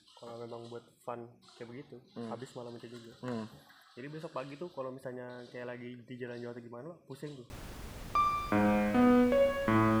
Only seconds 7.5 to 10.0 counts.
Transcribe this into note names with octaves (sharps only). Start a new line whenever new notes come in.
D6
G#2
B3
C#5
A2